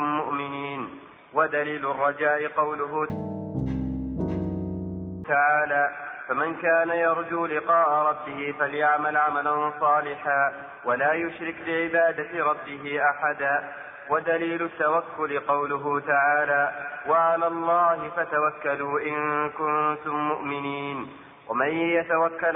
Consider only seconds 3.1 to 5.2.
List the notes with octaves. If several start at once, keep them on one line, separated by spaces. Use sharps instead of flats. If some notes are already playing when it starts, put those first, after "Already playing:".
Already playing: G2 D#3 A3
C2 C3 D#3
F#2 E3 A3 D#4 F#4